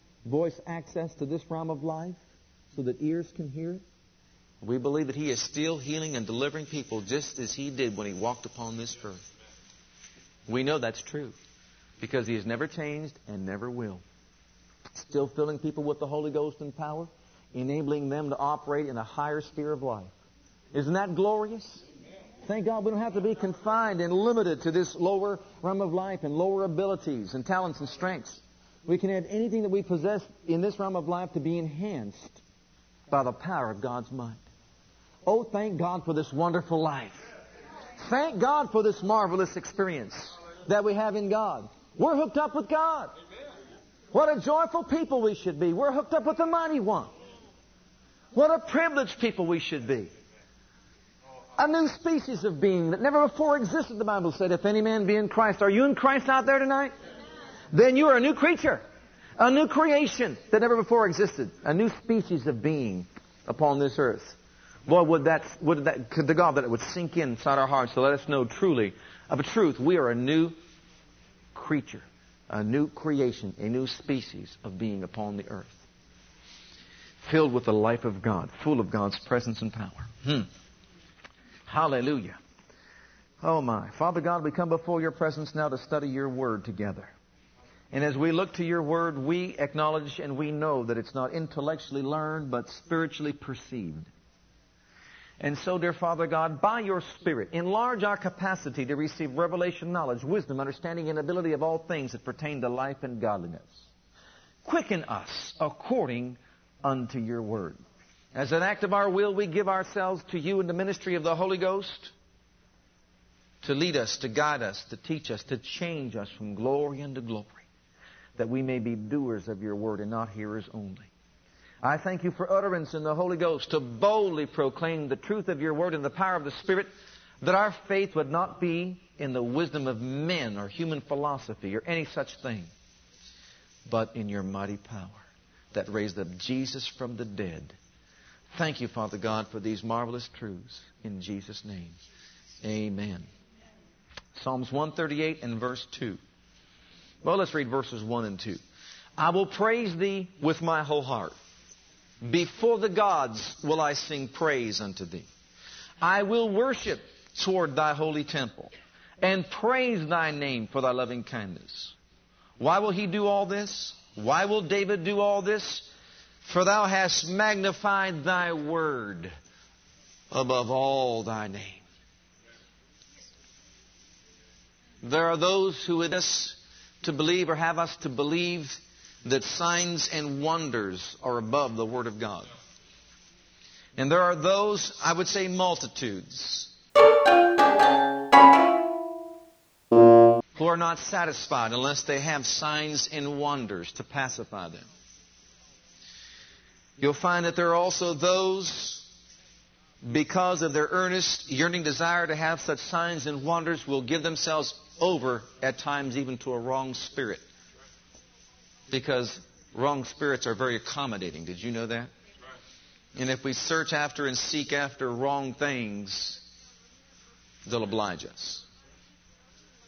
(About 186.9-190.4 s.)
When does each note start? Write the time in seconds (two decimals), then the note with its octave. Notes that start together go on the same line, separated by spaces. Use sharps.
186.95 A4 A#4 C#5 D5
187.26 F4 G5
187.58 G#3 D4 G4
187.79 C#3 G5 A5
188.32 C#4 F#4 B5
188.53 E4 F4
189.91 A#2